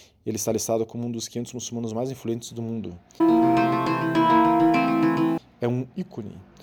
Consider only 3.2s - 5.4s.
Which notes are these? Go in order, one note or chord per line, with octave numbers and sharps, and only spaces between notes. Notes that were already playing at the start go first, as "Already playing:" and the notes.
Already playing: F3 E4
A#3
C3
A3 C5
A3
E3 C5
E3
A#3 E4
A#3
E3
E3
A3 C4
A3
E3
E3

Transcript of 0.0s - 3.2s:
Ele está listado como um dos 500 muçulmanos mais influentes do mundo.